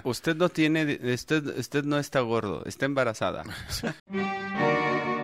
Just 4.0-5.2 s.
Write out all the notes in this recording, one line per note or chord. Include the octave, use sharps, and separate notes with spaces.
G3 G4
D3 D#3 A#3 F#4 A#4 D5